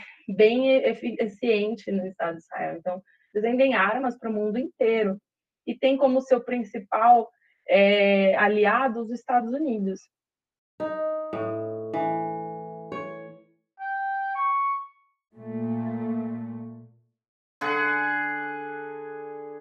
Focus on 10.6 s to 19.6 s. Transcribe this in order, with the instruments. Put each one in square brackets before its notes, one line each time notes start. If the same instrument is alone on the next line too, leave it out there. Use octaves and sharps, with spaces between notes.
[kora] D#4
A2
E3
C#5
[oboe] G5
C#6
[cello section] A#2 A3
[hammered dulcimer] D3 G#4 F#5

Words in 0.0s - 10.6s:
bem eficiente no Estado de Israel. Então, vendem armas para o mundo inteiro e tem como seu principal é, aliado os Estados Unidos.